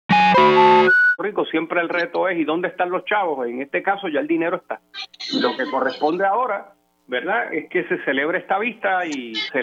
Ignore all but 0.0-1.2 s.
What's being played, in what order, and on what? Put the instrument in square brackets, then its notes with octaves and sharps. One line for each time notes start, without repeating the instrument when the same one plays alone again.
[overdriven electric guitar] F#3 G#5
[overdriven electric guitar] F#4 C5 [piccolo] B5
[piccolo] A5
F#6